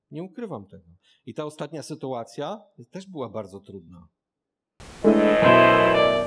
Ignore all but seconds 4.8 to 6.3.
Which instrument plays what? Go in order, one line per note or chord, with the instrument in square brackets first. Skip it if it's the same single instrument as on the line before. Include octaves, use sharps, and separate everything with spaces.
[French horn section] A2 E3 D#5 [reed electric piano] G#3 D4 E4 [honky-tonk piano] A3
[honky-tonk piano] F#2 B2 [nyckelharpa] E4 C5 [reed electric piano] A#4 E5
[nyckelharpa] D5